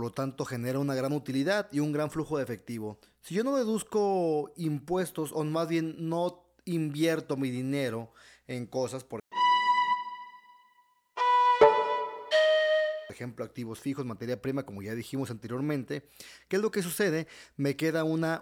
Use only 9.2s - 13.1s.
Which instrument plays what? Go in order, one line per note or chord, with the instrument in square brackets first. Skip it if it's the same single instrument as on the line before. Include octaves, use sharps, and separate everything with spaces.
[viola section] B5
[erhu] B4
[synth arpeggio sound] A4 D5 A5
[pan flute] D#5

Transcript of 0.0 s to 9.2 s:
lo tanto genera una gran utilidad y un gran flujo de efectivo. Si yo no deduzco impuestos o más bien no invierto mi dinero en cosas, por